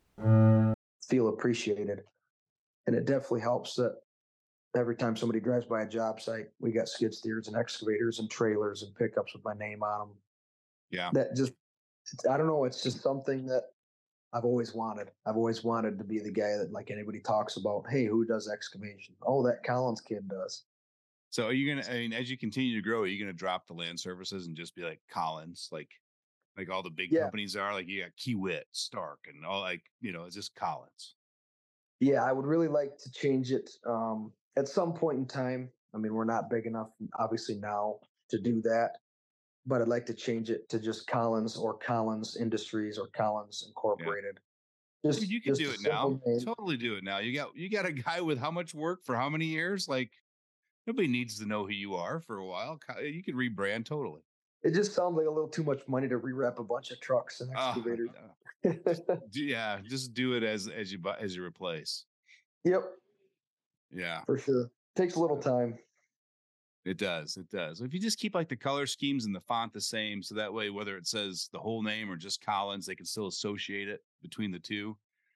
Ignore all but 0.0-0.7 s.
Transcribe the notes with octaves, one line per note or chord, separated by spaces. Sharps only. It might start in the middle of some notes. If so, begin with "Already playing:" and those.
A2